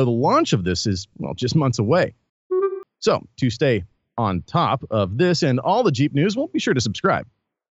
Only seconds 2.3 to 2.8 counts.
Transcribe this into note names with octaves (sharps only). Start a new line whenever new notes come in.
F#4
G4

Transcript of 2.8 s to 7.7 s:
So, to stay on top of this and all the Jeep news, well, be sure to subscribe.